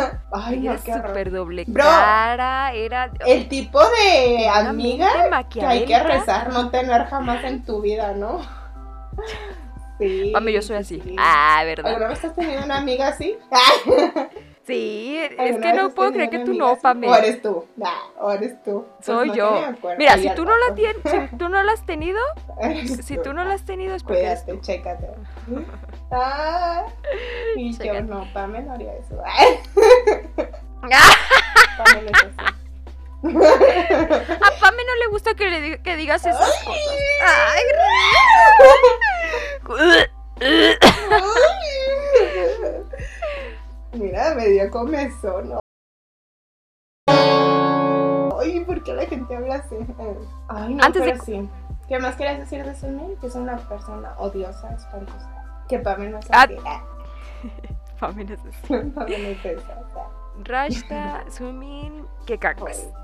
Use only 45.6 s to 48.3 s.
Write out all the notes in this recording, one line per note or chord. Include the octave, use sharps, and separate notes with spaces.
F2 D3 C#4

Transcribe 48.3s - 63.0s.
Ay, ¿por qué la gente habla así? Ay, no, Antes de- pero sí. ¿Qué más querías decir de Sunny? Que es una persona odiosa, espantosa. Que Pame no es Ah. así. Ah, Pame no es así. Pame no es ah. Rashta, Sumin, que cacas.